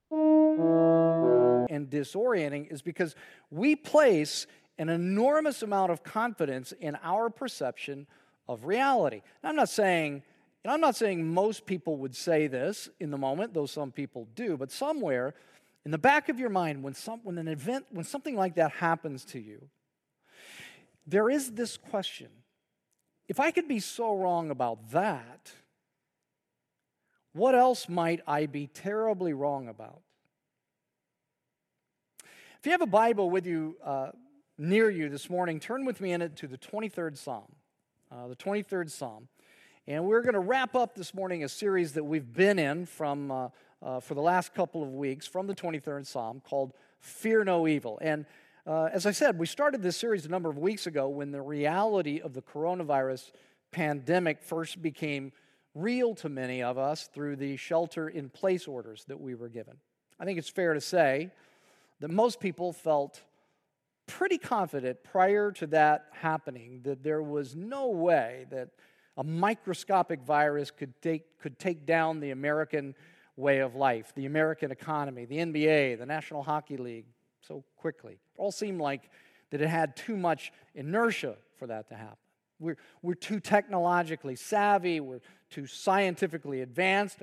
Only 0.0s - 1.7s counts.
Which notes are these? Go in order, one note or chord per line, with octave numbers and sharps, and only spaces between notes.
D#4
E3
B2